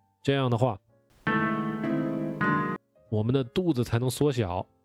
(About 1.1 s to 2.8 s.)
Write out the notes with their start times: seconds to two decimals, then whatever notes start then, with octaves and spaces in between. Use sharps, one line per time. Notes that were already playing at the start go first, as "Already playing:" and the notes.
1.27 D#3 G#3 A3 B3 E4
1.84 D#3 G#3 C4 E4
2.41 D#3 F#3 G#3 A#3 D4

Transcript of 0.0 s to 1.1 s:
这样的话。